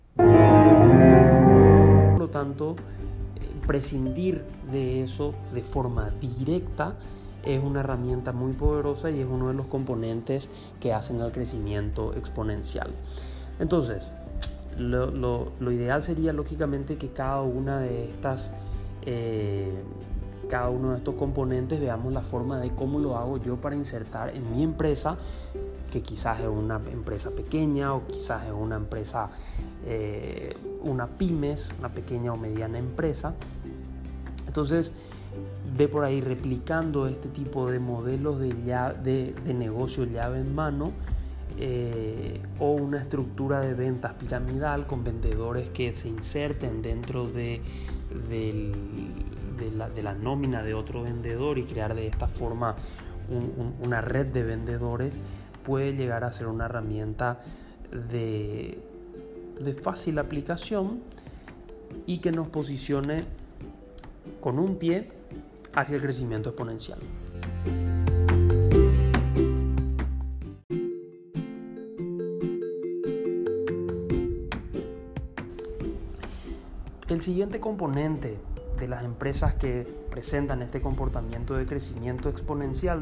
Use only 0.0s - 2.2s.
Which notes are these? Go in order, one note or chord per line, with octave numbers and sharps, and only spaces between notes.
A1 G#2 D#3 G#3 F4
E4
D#4
E4
D2 C3 F3 F4
F#4
G1 G2 D#3 G4